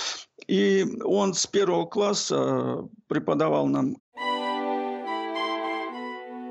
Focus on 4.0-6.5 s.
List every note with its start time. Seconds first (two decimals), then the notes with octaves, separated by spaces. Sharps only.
4.18 B3 D4 G4 B5
5.06 A3 E4 G4 B5
5.35 C6
5.64 C6
5.93 B3 F#4 A4 B5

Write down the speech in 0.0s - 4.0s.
И он с первого класса преподавал нам